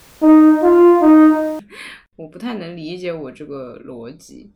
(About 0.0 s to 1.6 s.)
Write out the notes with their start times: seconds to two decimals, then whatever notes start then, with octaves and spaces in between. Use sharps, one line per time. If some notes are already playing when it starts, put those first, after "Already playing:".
0.22 D#4
0.62 F4
1.02 D#4